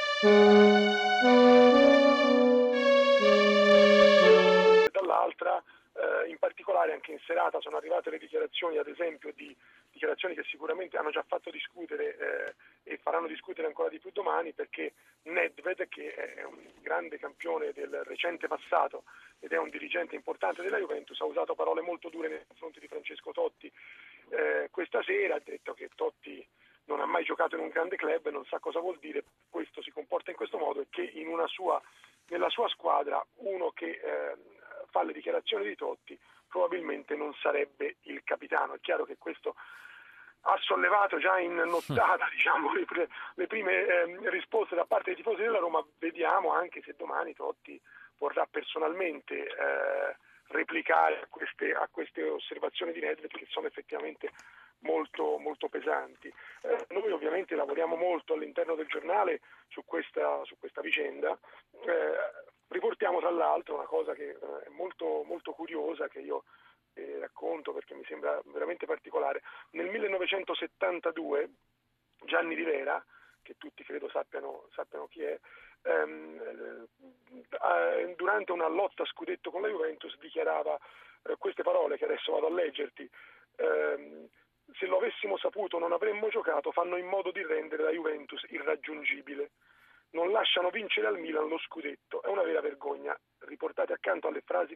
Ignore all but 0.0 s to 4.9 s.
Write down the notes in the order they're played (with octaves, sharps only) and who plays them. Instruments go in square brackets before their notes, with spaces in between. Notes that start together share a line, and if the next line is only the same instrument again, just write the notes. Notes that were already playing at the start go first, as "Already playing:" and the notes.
Already playing: [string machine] D5
[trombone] G#3 [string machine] F#5
[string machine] F#5
[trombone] B3 [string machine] D5
[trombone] C#4
B3
[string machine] C#5
[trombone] G#3 [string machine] D5
[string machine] C#5
[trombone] F#3 [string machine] A4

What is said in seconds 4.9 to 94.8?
e dall'altra, eh, in particolare anche in serata sono arrivate le dichiarazioni ad esempio di dichiarazioni che sicuramente hanno già fatto discutere eh, e faranno discutere ancora di più domani perché Nedved che è un grande campione del recente passato ed è un dirigente importante della Juventus ha usato parole molto dure nei confronti di Francesco Totti eh, questa sera. Ha detto che Totti non ha mai giocato in un grande club, non sa cosa vuol dire, questo si comporta in questo modo e che sua, nella sua squadra uno che eh, fa le dichiarazioni di Totti probabilmente non sarebbe il capitano. È chiaro che questo ha sollevato già in nottata diciamo, le, le, prime eh, risposte da parte dei tifosi della Roma, vediamo anche se domani Totti vorrà personalmente eh, replicare a queste, a queste, osservazioni di Nedved che sono effettivamente molto, molto pesanti. Eh, noi ovviamente lavoriamo molto all'interno del giornale su questa, su questa vicenda, eh, riportiamo tra l'altro una cosa che eh, è molto, molto curiosa che io eh, racconto perché mi sembra veramente particolare. Nel 1972 Gianni Rivera, che tutti credo sappiano, sappiano chi è, ehm, eh, durante una lotta a scudetto con la Juventus dichiarava eh, queste parole che adesso vado a leggerti. Ehm, se lo avessimo saputo non avremmo giocato, fanno in modo di rendere la Juventus irraggiungibile. Non lasciano vincere al Milan lo scudetto, è una vera vergogna. Riportate accanto alle frasi